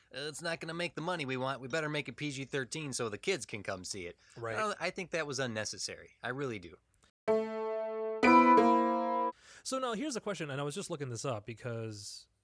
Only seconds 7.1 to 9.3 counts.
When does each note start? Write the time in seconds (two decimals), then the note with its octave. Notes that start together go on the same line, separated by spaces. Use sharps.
7.28 A3
8.23 B3 E4 C5 B5 D7
8.57 A#3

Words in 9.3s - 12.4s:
So now here's a question, and I was just looking this up because